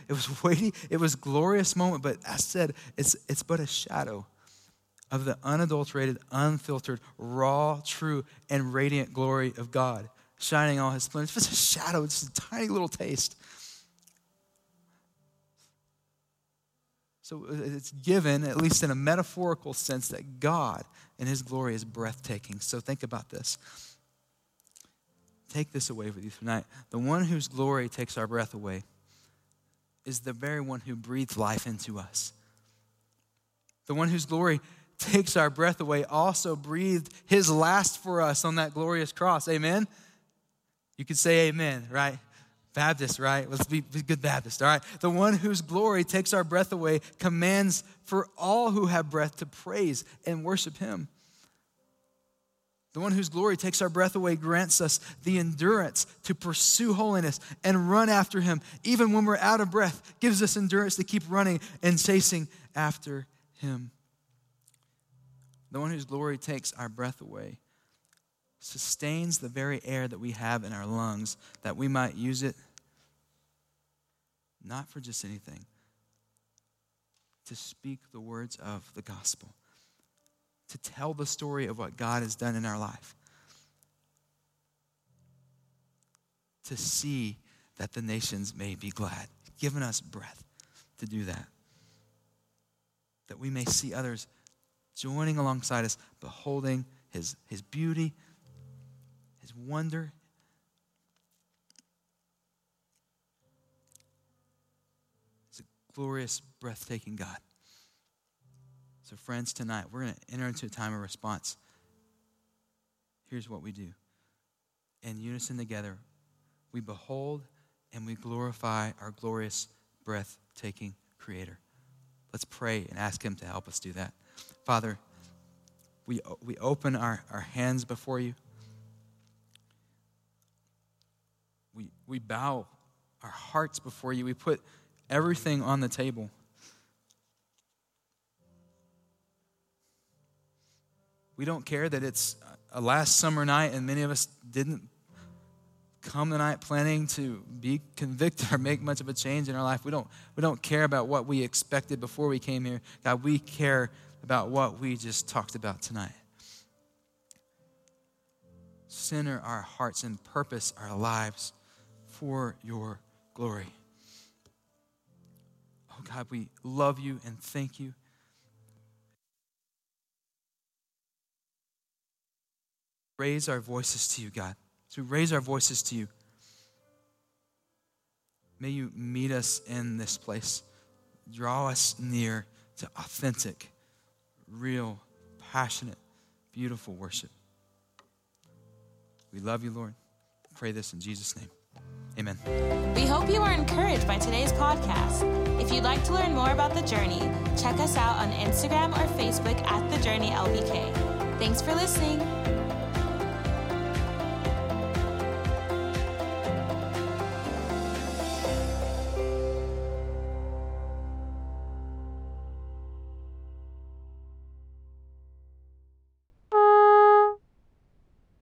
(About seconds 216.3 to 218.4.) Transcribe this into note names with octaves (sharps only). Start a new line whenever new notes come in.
G#4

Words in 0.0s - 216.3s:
It was weighty. It was glorious moment. But I said, it's, it's but a shadow of the unadulterated, unfiltered, raw, true, and radiant glory of God shining all his splendor. It's just a shadow. It's a tiny little taste. So uh, it's given, at least in a metaphorical sense, that God and His glory is breathtaking. So think about this. Take this away with you tonight. The one whose glory takes our breath away is the very one who breathes life into us. The one whose glory takes our breath away also breathed His last for us on that glorious cross. Amen? You could say amen, right? Baptist, right? Let's be, be good Baptist, all right? The one whose glory takes our breath away commands for all who have breath to praise and worship him. The one whose glory takes our breath away grants us the endurance to pursue holiness and run after him, even when we're out of breath, gives us endurance to keep running and chasing after him. The one whose glory takes our breath away sustains the very air that we have in our lungs, that we might use it not for just anything, to speak the words of the gospel, to tell the story of what God has done in our life, to see that the nations may be glad, given us breath to do that, that we may see others joining alongside us, beholding his, his beauty, his wonder, glorious, breathtaking God. So, friends, tonight we're going to enter into a time of response. Here's what we do in unison together, we behold and we glorify our glorious, breathtaking Creator. Let's pray and ask Him to help us do that. Father, we, we open our, our hands before you. We, we bow our hearts before you. We put everything on the table. We don't care that it's a last summer night and many of us didn't come tonight planning to be convicted or make much of a change in our life. We don't, we don't care about what we expected before we came here. God, we care about what we just talked about tonight. Center our hearts and purpose our lives for your glory. Oh God, we love you and thank you. Raise our voices to you, God. So we raise our voices to you. May you meet us in this place. Draw us near to authentic, real, passionate, beautiful worship. We love you, Lord. Pray this in Jesus' name. Amen. We hope you are encouraged by today's podcast. If you'd like to learn more about The Journey, check us out on Instagram or Facebook at The Journey LBK. Thanks for listening.